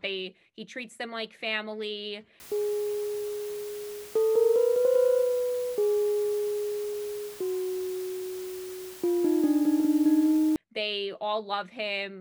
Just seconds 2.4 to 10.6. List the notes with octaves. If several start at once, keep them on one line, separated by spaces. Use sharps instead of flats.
G#4
A4
A#4
B4
B4
C5
B4
G#4
F#4
F4
D#4
D4
D#4
D#4
D4
D#4
D#4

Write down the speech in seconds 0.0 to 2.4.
They he treats them like family.